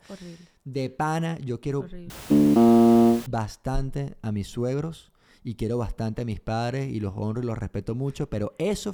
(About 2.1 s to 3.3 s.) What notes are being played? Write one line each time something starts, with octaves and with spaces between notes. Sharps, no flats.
D2
A#2